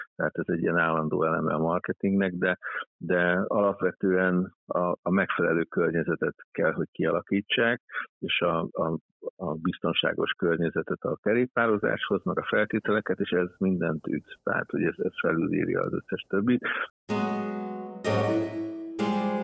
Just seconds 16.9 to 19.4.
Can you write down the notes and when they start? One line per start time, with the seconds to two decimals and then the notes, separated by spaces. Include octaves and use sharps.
17.09 F#3 G#3 B3
18.04 G#2 F#3 C#4 G4 A4 D#5
18.28 E4
18.99 F3 G3 G#3 F4 G4 C5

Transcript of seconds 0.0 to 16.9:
tehát ez egy ilyen állandó eleme a marketingnek, de, de alapvetően a, a megfelelő környezetet kell, hogy kialakítsák, és a, a, a biztonságos környezetet a kerékpározáshoz, meg a feltételeket, és ez mindent üt. Tehát, hogy ez, ez felülírja az összes többit